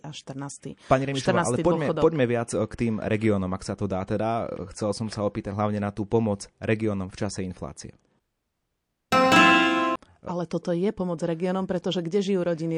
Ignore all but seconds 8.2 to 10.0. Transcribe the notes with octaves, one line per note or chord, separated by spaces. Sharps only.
C4
E4 F4